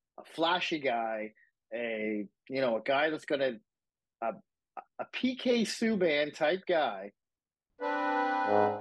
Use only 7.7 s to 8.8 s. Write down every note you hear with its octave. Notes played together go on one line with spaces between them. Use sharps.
C4 D4 B4
G#2